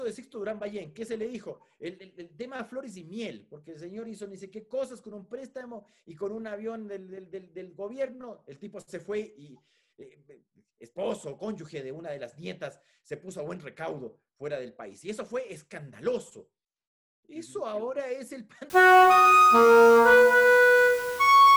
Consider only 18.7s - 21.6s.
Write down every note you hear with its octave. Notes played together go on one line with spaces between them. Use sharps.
F#4
D#6
A#3
B4
B4
C#6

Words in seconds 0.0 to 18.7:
de Sixto Durán Ballén, ¿qué se le dijo? El, tema de flores y miel, porque el señor hizo ni sé qué cosas con un préstamo y con un avión del, gobierno. El tipo se fue y eh, esposo, cónyuge de una de las nietas, se puso a buen recaudo fuera del país. Y eso fue escandaloso. Eso ahora es el pan